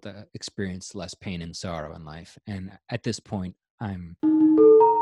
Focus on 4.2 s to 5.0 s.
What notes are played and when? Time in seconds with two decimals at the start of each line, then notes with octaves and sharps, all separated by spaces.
4.23 D#4
4.40 D#4
4.58 A4
4.80 A#5